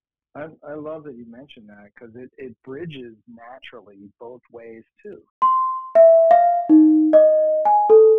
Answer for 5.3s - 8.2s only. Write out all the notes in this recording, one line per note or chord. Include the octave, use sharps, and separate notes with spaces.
C6
E5
F5
D#4
D#5
G#5
A4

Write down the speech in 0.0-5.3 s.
I, I love that you mentioned that because it, it bridges naturally both ways too.